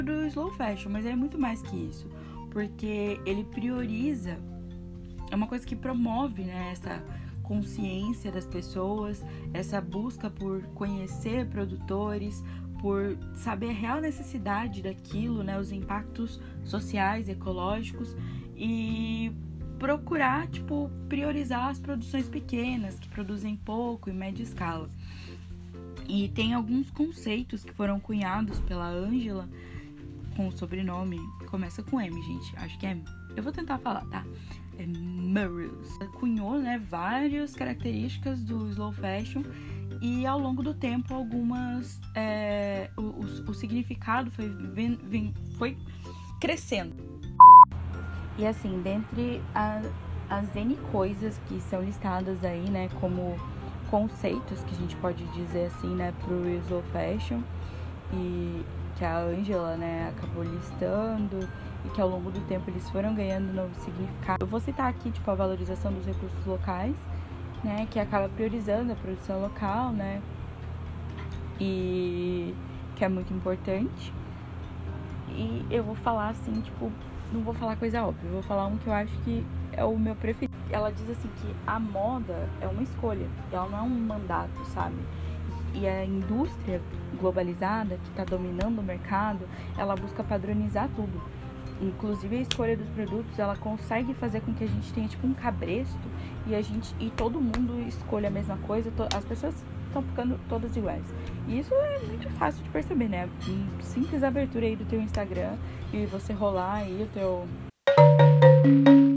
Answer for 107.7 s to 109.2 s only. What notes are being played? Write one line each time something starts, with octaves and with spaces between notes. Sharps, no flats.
C#5
D3 D5
D3 C#5
D3 C5
C#4
C#4 C#5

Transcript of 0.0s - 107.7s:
do slow fashion, mas é muito mais que isso, porque ele prioriza, é uma coisa que promove, né, essa consciência das pessoas, essa busca por conhecer produtores, por saber a real necessidade daquilo, né, os impactos sociais, ecológicos e procurar, tipo, priorizar as produções pequenas, que produzem pouco e média escala. E tem alguns conceitos que foram cunhados pela Angela com o sobrenome, começa com M, gente. Acho que é. Eu vou tentar falar, tá? É Murrows. Cunhou, né, várias características do slow fashion e ao longo do tempo algumas é, o, o, o, significado foi, vem, vem, foi crescendo. E assim dentre a, as n coisas que são listadas aí né como conceitos que a gente pode dizer assim né pro slow fashion e que a Angela né acabou listando e que ao longo do tempo eles foram ganhando novo significado eu vou citar aqui tipo a valorização dos recursos locais né, que acaba priorizando a produção local, né, e que é muito importante. E eu vou falar assim, tipo, não vou falar coisa óbvia, vou falar um que eu acho que é o meu preferido. Ela diz assim que a moda é uma escolha, ela não é um mandato, sabe? E a indústria globalizada que está dominando o mercado, ela busca padronizar tudo. Inclusive a escolha dos produtos, ela consegue fazer com que a gente tenha tipo um cabresto e a gente e todo mundo escolha a mesma coisa, as pessoas estão ficando todas iguais. E isso é muito fácil de perceber, né? Simples abertura aí do teu Instagram e você rolar aí o teu